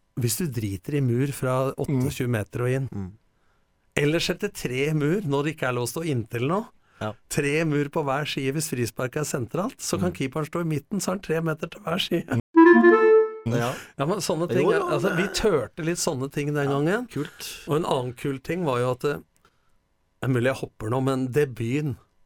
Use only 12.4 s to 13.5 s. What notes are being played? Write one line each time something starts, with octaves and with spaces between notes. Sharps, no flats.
E4
F4
A#3
F4
A4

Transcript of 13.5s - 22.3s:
Ja, Ja, men sånne ting Jo, altså, Vi tørte litt sånne ting den gangen. kult. Og en annen kul ting var jo at det er mulig jeg hopper nå, men debuten